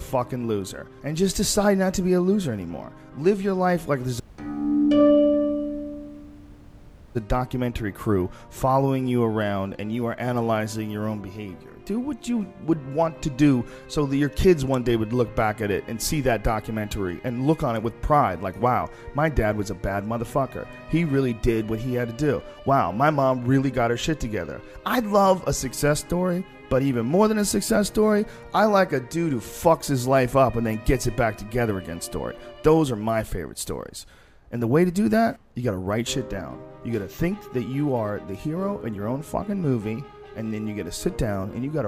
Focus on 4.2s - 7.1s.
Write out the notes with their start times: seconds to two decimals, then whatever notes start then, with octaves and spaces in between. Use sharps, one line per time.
4.38 D2
4.91 D5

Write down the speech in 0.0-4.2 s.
a fucking loser. And just decide not to be a loser anymore. Live your life like there's